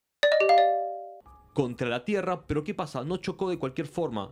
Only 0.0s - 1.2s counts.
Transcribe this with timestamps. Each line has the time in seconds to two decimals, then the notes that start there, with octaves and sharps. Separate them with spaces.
0.23 D5
0.32 D#5
0.40 G4
0.49 F5
0.58 D5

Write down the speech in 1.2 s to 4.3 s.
contra la Tierra, pero ¿qué pasa? No chocó de cualquier forma.